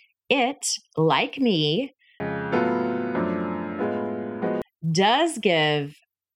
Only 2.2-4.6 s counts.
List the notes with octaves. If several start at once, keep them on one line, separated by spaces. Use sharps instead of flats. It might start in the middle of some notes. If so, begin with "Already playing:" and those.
Already playing: F2 C#3 G#3
A2 F#3 B3 F4 A4
F#2 F3 A3 D4
A2 G#3 B3 F4
F3 G#3 B3 F#4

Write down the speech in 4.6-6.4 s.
does give